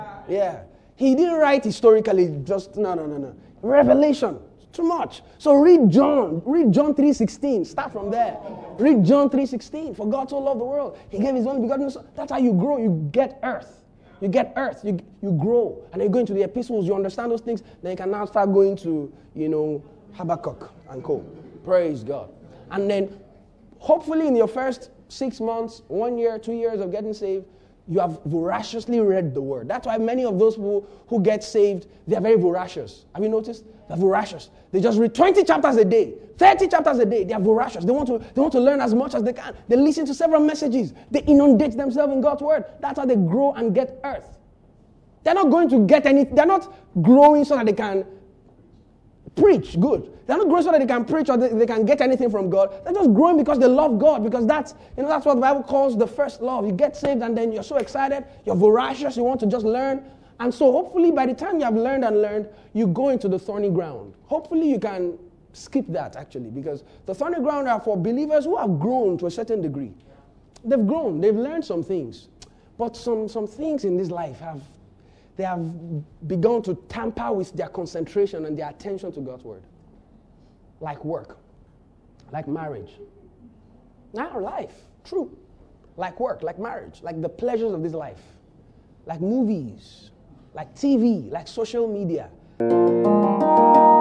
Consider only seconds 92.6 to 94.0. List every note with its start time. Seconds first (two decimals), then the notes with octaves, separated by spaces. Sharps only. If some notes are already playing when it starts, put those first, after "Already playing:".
Already playing: A#2
92.70 F3
92.87 F3
93.04 G#3
93.23 G3
93.40 D#4
93.57 A#3
93.74 D#4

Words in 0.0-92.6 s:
Yeah. He didn't write historically, just, no, no, no, no. Revelation. Too much. So read John. Read John 3.16. Start from there. Read John 3.16. For God so loved the world. He gave his only begotten son. That's how you grow. You get earth. You get earth. You, you grow. And then you go into the epistles. You understand those things. Then you can now start going to, you know, Habakkuk and co. Praise God. And then hopefully in your first six months, one year, two years of getting saved, you have voraciously read the word. That's why many of those people who get saved, they are very voracious. Have you noticed? They're voracious. They just read 20 chapters a day, 30 chapters a day. They are voracious. They want to, they want to learn as much as they can. They listen to several messages. They inundate themselves in God's word. That's how they grow and get earth. They're not going to get any, they're not growing so that they can preach good. They're not growing so that they can preach or they, they, can get anything from God. They're just growing because they love God. Because that's, you know, that's what the Bible calls the first love. You get saved and then you're so excited, you're voracious, you want to just learn. And so hopefully by the time you have learned and learned, you go into the thorny ground. Hopefully you can skip that actually, because the thorny ground are for believers who have grown to a certain degree. They've grown, they've learned some things. But some, some things in this life have they have begun to tamper with their concentration and their attention to God's word. Like work, like marriage. Now, life, true. Like work, like marriage, like the pleasures of this life, like movies, like TV, like social media.